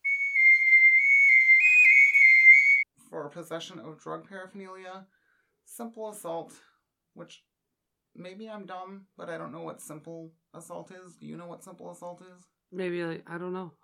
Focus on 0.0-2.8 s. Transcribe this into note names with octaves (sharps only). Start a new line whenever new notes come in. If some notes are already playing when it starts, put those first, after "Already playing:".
C#7
C7
C7
C#7
C7
D#7
C7
C#7
C#7
C7
C#7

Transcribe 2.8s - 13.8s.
for possession of drug paraphernalia, simple assault, which maybe I'm dumb, but I don't know what simple assault is. Do you know what simple assault is? Maybe like I don't know.